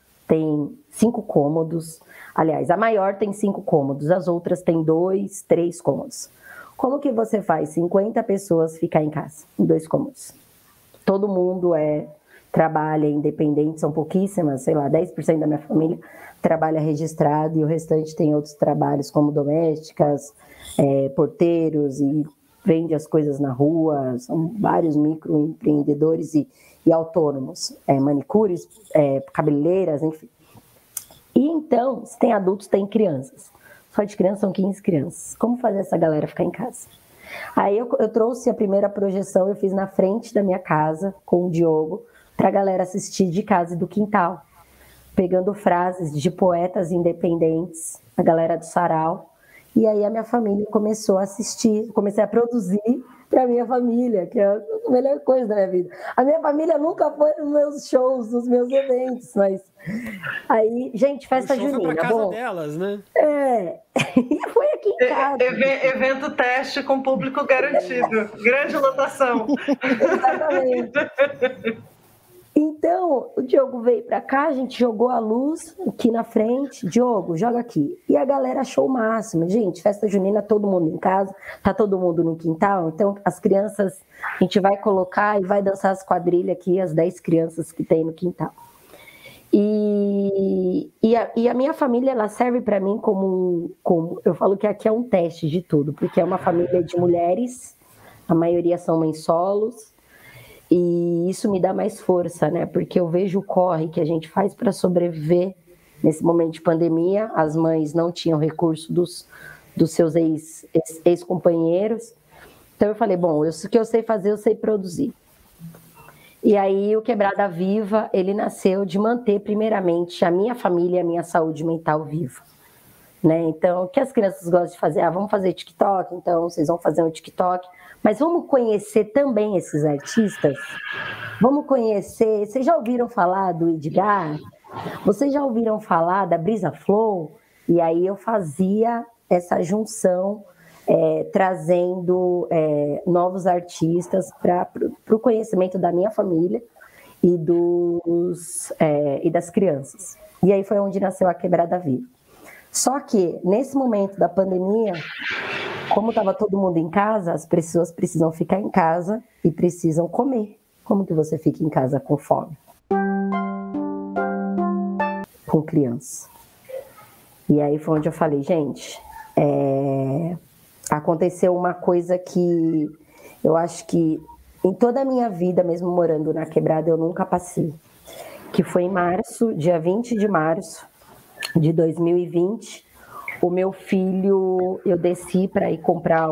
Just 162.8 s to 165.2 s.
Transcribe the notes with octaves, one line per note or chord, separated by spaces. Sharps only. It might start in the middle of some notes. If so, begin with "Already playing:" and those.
G3 G4
F5 C6
D4
G4 C5 F5
F4
D5 A5